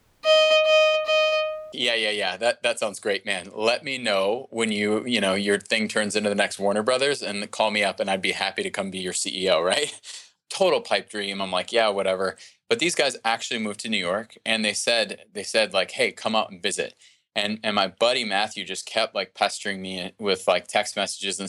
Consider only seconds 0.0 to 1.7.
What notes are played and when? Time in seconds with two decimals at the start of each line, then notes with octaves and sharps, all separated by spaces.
0.25 D#5
0.66 D#5
1.06 D#5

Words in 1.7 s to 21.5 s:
yeah, yeah, yeah, that, that sounds great, man. Let me know when you, you know, your thing turns into the next Warner Brothers and call me up and I'd be happy to come be your CEO, right? total pipe dream. I'm like, yeah, whatever. But these guys actually moved to New York and they said, they said like, hey, come out and visit. and and my buddy Matthew just kept like pestering me with like text messages and